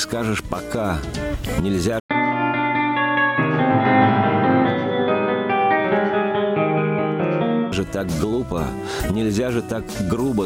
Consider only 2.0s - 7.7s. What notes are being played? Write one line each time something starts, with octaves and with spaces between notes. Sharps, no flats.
B2 D4
F4
D4
D4
C#5
C#5
C3 D#3
B2 C4
A2
C4
G#2
A2 G3
D#3 G3
F3 C4
F#3 B3
G3 B3
G3
G#3 D#4
B3
G4
D#4
F#3
G3 G#3
G#3
G#3
D#3
G#3
D#3
F3 F#3
A#3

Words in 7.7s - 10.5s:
же так глупо, нельзя же так грубо